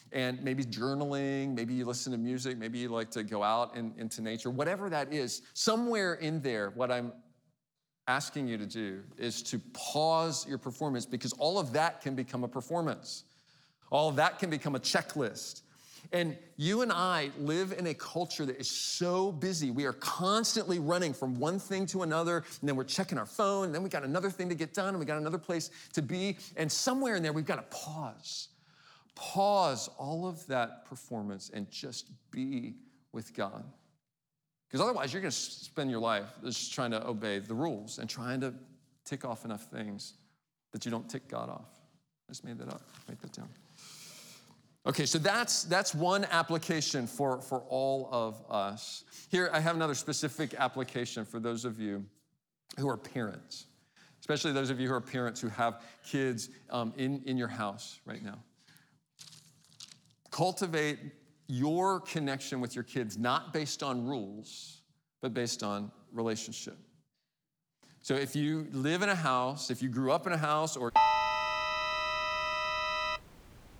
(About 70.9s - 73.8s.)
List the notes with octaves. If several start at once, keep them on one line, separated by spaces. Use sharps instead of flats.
D#5 A5 B5 E6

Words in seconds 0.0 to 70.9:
and maybe journaling, maybe you listen to music, maybe you like to go out in, into nature, whatever that is, somewhere in there, what I'm asking you to do is to pause your performance because all of that can become a performance. All of that can become a checklist. And you and I live in a culture that is so busy. We are constantly running from one thing to another, and then we're checking our phone, and then we got another thing to get done, and we got another place to be. And somewhere in there, we've got to pause. Pause all of that performance and just be with God. Because otherwise, you're going to spend your life just trying to obey the rules and trying to tick off enough things that you don't tick God off. I just made that up. Write that down. Okay, so that's that's one application for, for all of us. Here, I have another specific application for those of you who are parents, especially those of you who are parents who have kids um, in, in your house right now. Cultivate your connection with your kids not based on rules, but based on relationship. So if you live in a house, if you grew up in a house, or